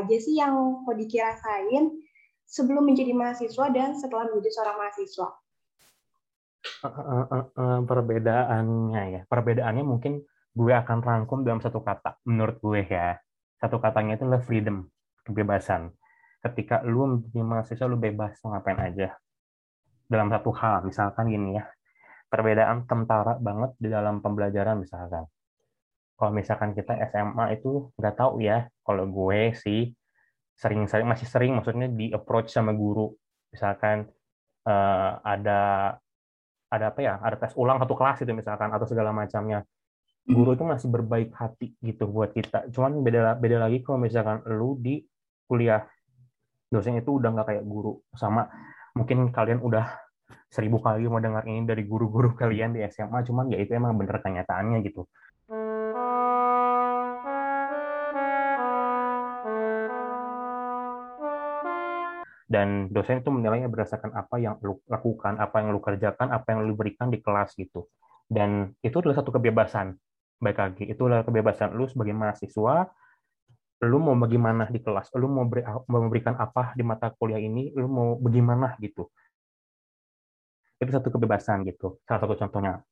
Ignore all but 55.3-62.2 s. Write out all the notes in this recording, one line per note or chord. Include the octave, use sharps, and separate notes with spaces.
A3
B3
C#4
D4
C#4
B3
A3
B3
D4
F4